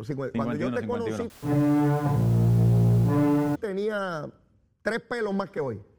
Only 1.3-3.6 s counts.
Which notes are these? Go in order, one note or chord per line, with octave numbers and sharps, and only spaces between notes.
D3
A#1
D3